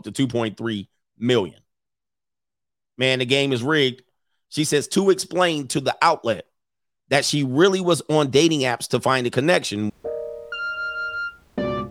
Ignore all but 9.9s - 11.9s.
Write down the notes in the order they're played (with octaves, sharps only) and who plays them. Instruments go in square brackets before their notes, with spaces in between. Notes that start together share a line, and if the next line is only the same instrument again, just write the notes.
[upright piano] A#4 D5 D#5
[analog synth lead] F6
[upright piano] C#2 G#2 B2 [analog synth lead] D5